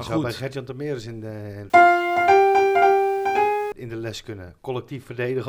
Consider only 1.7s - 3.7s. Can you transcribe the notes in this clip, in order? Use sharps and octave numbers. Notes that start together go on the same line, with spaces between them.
F4 F5
F5
G4 G5
G4 G5
F5
G4 G5
G5
G#4 G#5